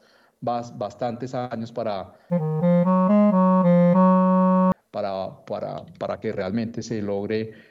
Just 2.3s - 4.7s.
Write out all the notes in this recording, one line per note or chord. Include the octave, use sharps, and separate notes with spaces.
F3
D#3
F3
F#3
G#3
F#3
F3
F#3